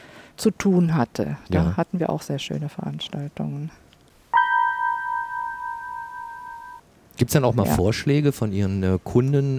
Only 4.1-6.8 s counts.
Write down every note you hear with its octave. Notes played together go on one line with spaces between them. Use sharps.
A#5 B5 G6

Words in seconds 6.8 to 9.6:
Gibt es dann auch mal Ja. Vorschläge von Ihren äh, Kunden?